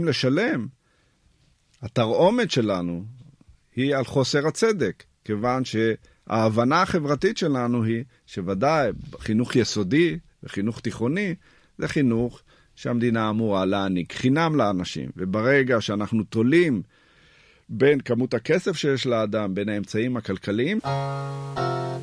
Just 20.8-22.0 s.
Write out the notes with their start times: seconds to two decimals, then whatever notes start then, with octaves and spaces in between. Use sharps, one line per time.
20.84 C#3 G#4 A#4 C#5
21.56 C3 F3 F#4 A4 A#4